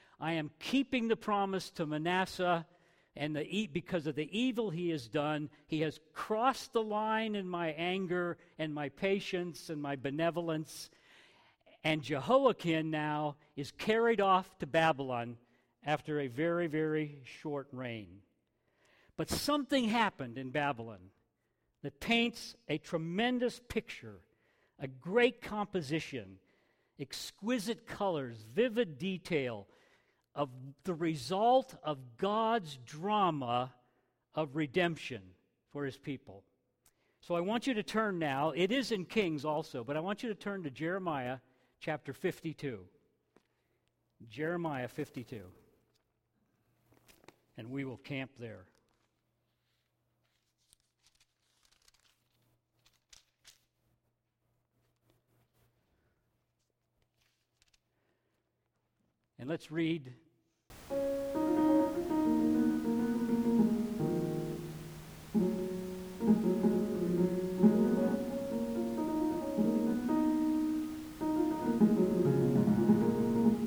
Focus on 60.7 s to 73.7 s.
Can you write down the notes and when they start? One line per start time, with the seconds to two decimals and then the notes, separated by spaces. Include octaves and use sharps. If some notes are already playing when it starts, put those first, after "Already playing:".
60.90 C#4
61.35 D#4
61.47 F4
61.57 D#4
61.68 C#4
61.79 D#4
61.94 F4
62.10 D#4
62.25 A#3
62.39 A#3
62.54 B3
62.69 B3
62.84 A#3
62.99 B3
63.15 B3
63.28 A#3
63.44 A#3
63.59 G#3
63.99 D#3
64.03 F3
65.34 G#3
65.39 F#3
66.20 A#3
66.27 G#3
66.43 F#3
66.63 G#3
66.73 F#3
66.95 F3
67.06 F3
67.18 F#3
67.58 F#3
67.63 G#3
67.73 A#3
67.84 B3
67.96 C#4
68.02 B3
68.07 C#4
68.30 C#4
68.51 A#3
68.75 F4
68.97 D#4
69.08 D#4
69.19 F4
69.30 D#4
69.41 C#4
69.58 G#3
69.64 A#3
69.86 B3
69.98 B3
70.08 D#4
71.21 D#4
71.36 F4
71.51 D#4
71.62 B3
71.66 A#3
71.80 G#3
71.96 F#3
72.11 F3
72.25 C#3
72.41 B2
72.56 G#2
72.67 G#2
72.77 A#2
72.89 G#3
73.00 A#3
73.35 A#3
73.45 G#3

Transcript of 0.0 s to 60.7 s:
I am keeping the promise to Manasseh. And the, because of the evil he has done, he has crossed the line in my anger and my patience and my benevolence and Jehoiakim now is carried off to Babylon after a very, very short reign. But something happened in Babylon that paints a tremendous picture, a great composition, exquisite colors, vivid detail of the result of God's drama of redemption for his people. So I want you to turn now, it is in Kings also, but I want you to turn to Jeremiah chapter 52. Jeremiah 52. And we will camp there. And let's read